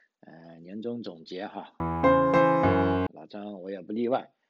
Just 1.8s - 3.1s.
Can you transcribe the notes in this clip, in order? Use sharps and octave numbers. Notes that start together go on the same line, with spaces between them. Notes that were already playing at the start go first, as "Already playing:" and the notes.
Already playing: E2 E3
C#3 C5
E3 C5
F#2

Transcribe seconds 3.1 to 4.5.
老张我也不例外